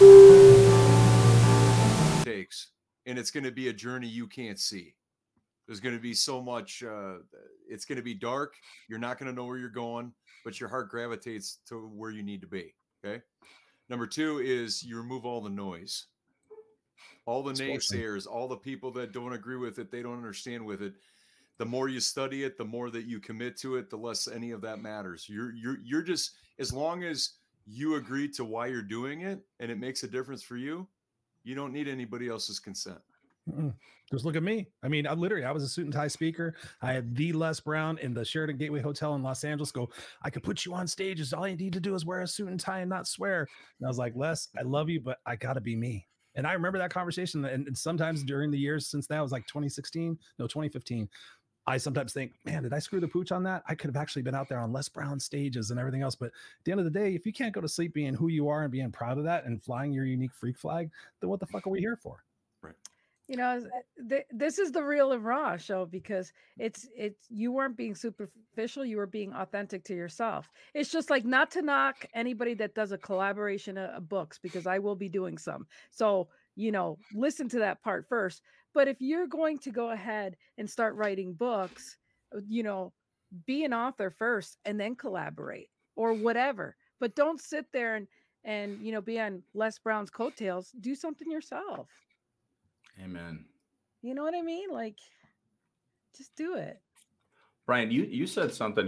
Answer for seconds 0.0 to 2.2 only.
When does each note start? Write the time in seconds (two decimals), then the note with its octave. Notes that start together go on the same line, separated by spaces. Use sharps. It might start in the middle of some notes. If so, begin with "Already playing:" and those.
Already playing: C2 C3 G3
0.09 C4
0.29 F#3
0.47 A#2
0.66 A#1
0.85 A#1
1.04 F#3
1.23 A#2
1.43 A#1
1.62 A#1
1.80 A3
1.99 D#3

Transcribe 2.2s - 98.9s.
takes, and it's going to be a journey you can't see. There's going to be so much. Uh, it's going to be dark. You're not going to know where you're going, but your heart gravitates to where you need to be. Okay. Number two is you remove all the noise, all the naysayers, all the people that don't agree with it, they don't understand with it. the more you study it, the more that you commit to it, the less any of that matters. You're you're you're just as long as you agree to why you're doing it and it makes a difference for you, you don't need anybody else's consent. Just look at me. I mean, I literally, I was a suit and tie speaker. I had the Les Brown in the Sheraton Gateway Hotel in Los Angeles. Go, I could put you on stage. Is all you need to do is wear a suit and tie and not swear. And I was like, Les, I love you, but I got to be me. And I remember that conversation. And, and sometimes during the years since that was like 2016, no, 2015. I sometimes think, man, did I screw the pooch on that? I could have actually been out there on Les Brown stages and everything else. But at the end of the day, if you can't go to sleep being who you are and being proud of that and flying your unique freak flag, then what the fuck are we here for? Right. You know uh, th- this is the real and raw show because it's it's you weren't being superficial you were being authentic to yourself it's just like not to knock anybody that does a collaboration of, of books because i will be doing some so you know listen to that part first but if you're going to go ahead and start writing books uh, you know be an author first and then collaborate or whatever but don't sit there and and you know be on les brown's coattails do something yourself Amen. You know what I mean? Like, just do it. Brian, you you said something.